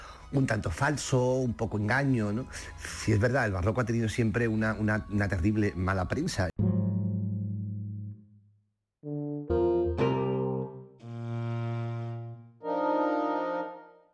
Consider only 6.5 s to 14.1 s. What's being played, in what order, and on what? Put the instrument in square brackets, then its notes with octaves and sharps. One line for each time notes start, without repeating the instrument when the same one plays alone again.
[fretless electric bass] G#2 F3 F#3
[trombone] D3
[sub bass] E2 [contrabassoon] F3 [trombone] A#4
[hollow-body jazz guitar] C2 C3 G3 A#4
[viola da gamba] A#2
[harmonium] F3 D4 D#4 A#4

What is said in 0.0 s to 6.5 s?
un tanto falso, un poco engaño, ¿no? Si es verdad, el barroco ha tenido siempre una, una, terrible mala prensa